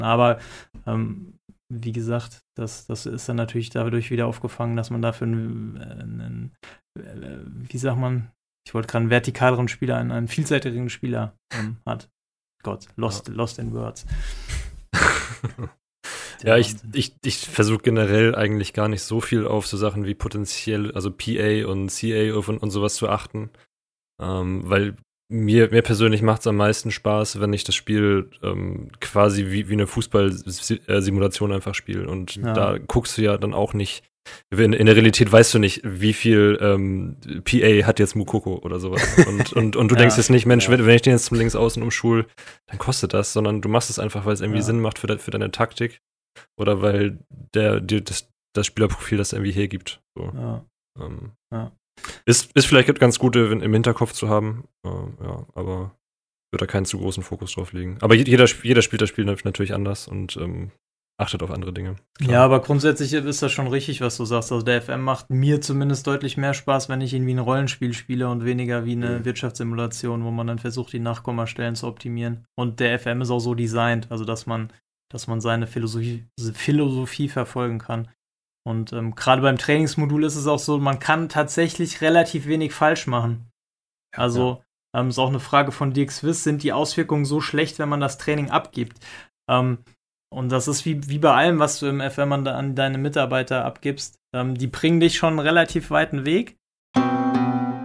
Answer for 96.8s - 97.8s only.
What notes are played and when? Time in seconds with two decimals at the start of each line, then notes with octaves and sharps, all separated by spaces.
96.96 B2 C4
97.34 B2